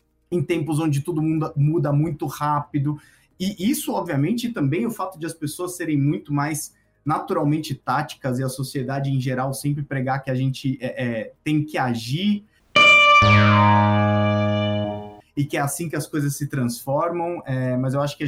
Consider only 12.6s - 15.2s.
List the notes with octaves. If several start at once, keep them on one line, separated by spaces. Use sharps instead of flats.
D5
G#2